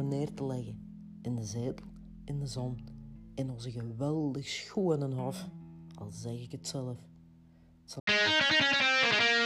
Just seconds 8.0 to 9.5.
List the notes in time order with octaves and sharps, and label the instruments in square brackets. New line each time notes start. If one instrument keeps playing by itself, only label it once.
[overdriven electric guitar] G#3
D#4
C#4
D#4
C#4
C#4
C4
A#3
G#3
A#3